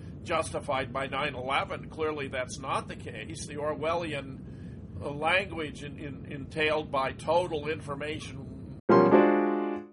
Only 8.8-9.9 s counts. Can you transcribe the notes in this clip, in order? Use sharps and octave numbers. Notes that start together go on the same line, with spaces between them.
B1 F3 G3 C#4 A#4 C6
G#3 D4 F4 F#4 C5 D5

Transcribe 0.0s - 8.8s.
justified by 9 11, clearly that's not the case. The Orwellian language in, in, entailed by total information